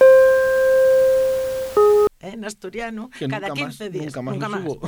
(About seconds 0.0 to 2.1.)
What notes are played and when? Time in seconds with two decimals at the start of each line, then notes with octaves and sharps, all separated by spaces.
0.01 C5
1.77 G#4